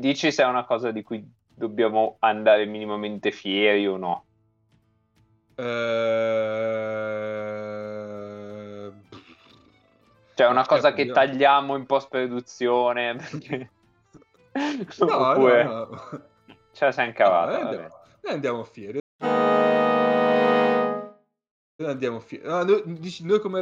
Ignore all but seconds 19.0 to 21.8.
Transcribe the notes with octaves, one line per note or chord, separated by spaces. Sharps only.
D#3 G#3 A#3 B3 G#4 D#5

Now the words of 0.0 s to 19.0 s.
dici se è una cosa di cui dobbiamo andare minimamente fieri o no. Eh... Cioè, una cosa che io- tagliamo in post-produzione. Perché... No, Oppure no, no. ce la sei No, incavata. noi, andiamo, noi andiamo fieri,